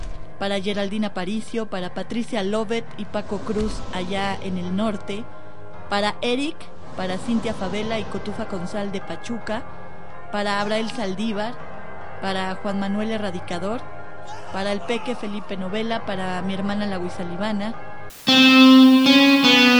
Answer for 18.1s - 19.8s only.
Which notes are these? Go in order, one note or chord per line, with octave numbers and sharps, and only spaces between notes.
C4
C#4
B3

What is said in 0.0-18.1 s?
para Geraldina Paricio, para Patricia Lovett y Paco Cruz allá en el norte, para Eric, para Cintia Favela y Cotufa Consal de Pachuca, para Abrael Saldívar, para Juan Manuel Erradicador, para el Peque Felipe Novela, para mi hermana la Huizalibana,